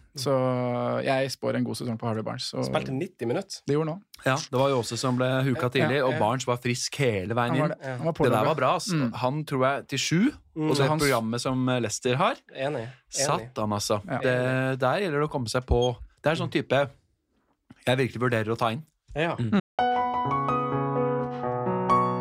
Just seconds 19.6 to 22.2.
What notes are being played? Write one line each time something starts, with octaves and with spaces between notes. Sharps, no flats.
B3 F#5
B5
B3
B5
C#3
C#6
B3 D#6
C#3
B3
B3
B2
F#3
B2 C#6